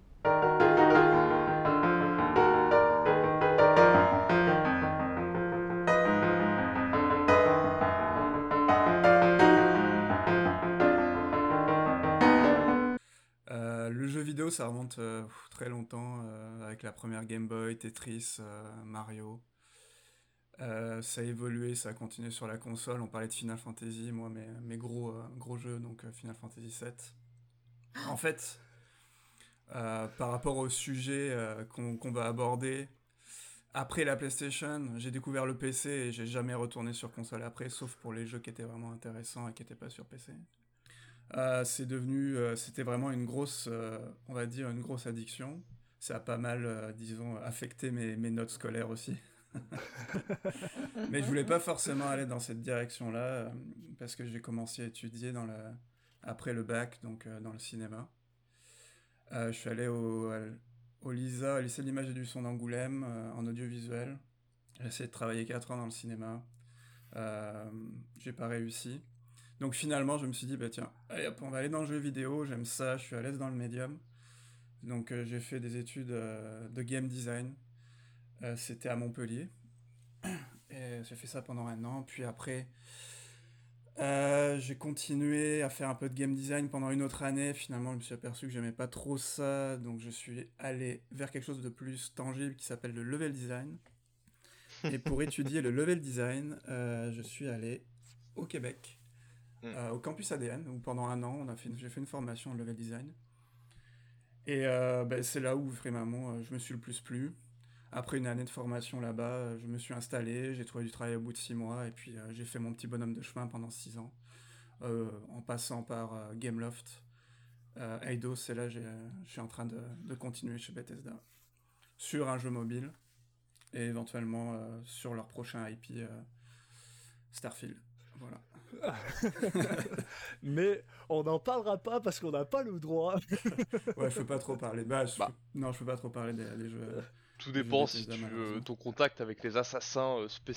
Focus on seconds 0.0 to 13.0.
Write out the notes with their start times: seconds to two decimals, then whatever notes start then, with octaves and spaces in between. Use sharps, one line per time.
0.25 D#3 A#4 D5
0.42 D#3 F#4 A#4
0.60 D#3 F4 G#4
0.77 D#3 D#4 F#4
0.90 A#4
0.95 D#3 F4 G#4
1.12 D#2
1.30 D#3
1.47 D#3
1.65 D3
1.83 F3
2.01 D3
2.18 D#2
2.36 D#2 F#4 A#4
2.54 D#2
2.71 D#2 A#4 D5
2.89 D#2
3.06 D#3 G#4 B4
3.24 D#3
3.41 D#3 G#4 B4
3.58 D#3 A#4 D5
3.76 F3 A#4 D5
3.94 F#2
4.12 F#2
4.29 F3
4.47 D#3
4.65 F2
4.82 D#3
4.99 F2
5.17 F3
5.35 F3
5.52 F3
5.70 F3
5.87 F3 B4 D#5
6.05 G#2
6.23 F3
6.40 G#2
6.58 F2
6.75 F2
6.93 D3
7.10 D3
7.28 F#2 B4 D#5
7.46 D#3
7.64 F#2
7.81 F#2
7.99 D#2
8.16 D3
8.34 D3
8.51 D3
8.68 F#2 D#5 F#5
8.86 F3
9.04 F3 D5 F5
9.22 F3
9.39 F3 D#4 F#4
9.57 F3
9.74 G#2
9.92 G#2
10.10 F#2
10.27 F3
10.45 F#2
10.62 F3
10.80 F2 D4 F4
10.98 F2
11.15 D3
11.33 D3
11.50 D#3
11.68 D#3
11.86 F2
12.03 D#3
12.21 D#2 B3 D#4
12.39 D#2
12.44 D4
12.56 D3
12.68 B3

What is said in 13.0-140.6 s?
Euh, le jeu vidéo, ça remonte très longtemps, avec la première Game Boy, Tetris, Mario. Ça a évolué, ça a continué sur la console. On parlait de Final Fantasy, moi mes, mes gros, gros jeux, donc Final Fantasy VII. En fait, par rapport au sujet qu'on va aborder, après la PlayStation, j'ai découvert le PC et j'ai jamais retourné sur console après, sauf pour les jeux qui étaient vraiment intéressants et qui n'étaient pas sur PC. Euh, c'est devenu, euh, c'était vraiment une grosse, euh, on va dire, une grosse addiction. Ça a pas mal, disons, affecté mes, notes scolaires aussi. Mais je voulais pas forcément aller dans cette direction-là parce que j'ai commencé à étudier après le bac, donc dans le cinéma. je suis allé au, LISA, au lycée de l'image et du son d'Angoulême, euh, en audiovisuel. J'ai essayé de travailler 4 ans dans le cinéma. Euh, j'ai pas réussi. Donc finalement, je me suis dit, bah tiens, allez hop, on va aller dans le jeu vidéo, j'aime ça, je suis à l'aise dans le médium. Donc euh, j'ai fait des études de game design. C'était à Montpellier. Et j'ai fait ça pendant un an. Puis après, euh, j'ai continué à faire un peu de game design pendant une autre année. Finalement, je me suis aperçu que j'aimais pas trop ça, donc je suis allé vers quelque chose de plus tangible qui s'appelle le level design. Et pour étudier le level design, euh, je suis allé au Québec, hmm. euh, au campus ADN, où pendant un an, j'ai fait une formation en level design. Et ben, c'est là où vraiment je me suis le plus plu. Après une année de formation là-bas, je me suis installé, j'ai trouvé du travail au bout de six mois, et puis euh, j'ai fait mon petit bonhomme de chemin pendant six ans, euh, en passant par euh, Gameloft, Eidos, et là je suis en train de, de, continuer chez Bethesda, sur un jeu mobile, et éventuellement sur leur prochain IP, Starfield. Voilà. Mais on n'en parlera pas parce qu'on n'a pas le droit. ouais, je peux pas trop parler. Bah, bah. Non, je peux pas trop parler des, jeux. Tout dépend si tu veux ton contact avec les assassins euh,